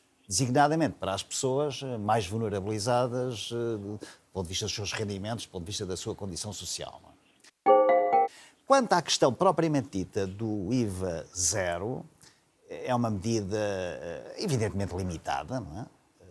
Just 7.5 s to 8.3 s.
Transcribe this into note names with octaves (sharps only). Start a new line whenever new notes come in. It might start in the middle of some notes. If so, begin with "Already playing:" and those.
D#4 G#4 C5 G5
F5
A#4 G5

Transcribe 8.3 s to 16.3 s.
Quanto à questão propriamente dita do IVA zero, é uma medida eh, evidentemente limitada, não é?